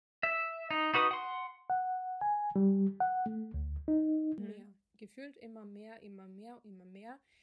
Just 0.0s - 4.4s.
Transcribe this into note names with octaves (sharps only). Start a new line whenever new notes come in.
E5
D#4
D#4 F#4 B4 D#6
F#5 C6
F#5
G#5
G3
F#5
A3
D2
D#4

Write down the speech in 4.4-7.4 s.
mehr, gefühlt immer mehr, immer mehr, immer mehr.